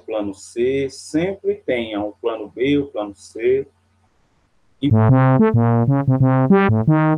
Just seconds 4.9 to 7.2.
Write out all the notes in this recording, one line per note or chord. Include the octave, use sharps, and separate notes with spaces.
A2
C3
A3
A#2
C#3
C3
C3
G3
A2
D#3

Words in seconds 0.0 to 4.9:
plano C, sempre tenha o plano B, o plano C, e